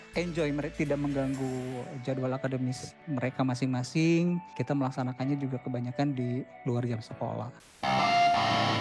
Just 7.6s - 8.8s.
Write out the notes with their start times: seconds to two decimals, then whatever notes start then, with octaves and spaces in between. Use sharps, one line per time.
7.83 C2
7.99 D3 F5
8.34 C#2 A2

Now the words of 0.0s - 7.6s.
enjoy mereka tidak mengganggu jadwal akademis mereka masing-masing. Kita melaksanakannya juga kebanyakan di luar jam sekolah.